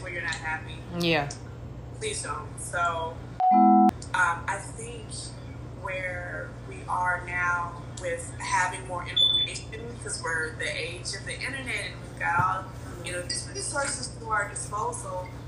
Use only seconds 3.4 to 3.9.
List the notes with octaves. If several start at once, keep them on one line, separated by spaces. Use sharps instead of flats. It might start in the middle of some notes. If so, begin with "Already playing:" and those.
Already playing: F#5
G#3 B3 E4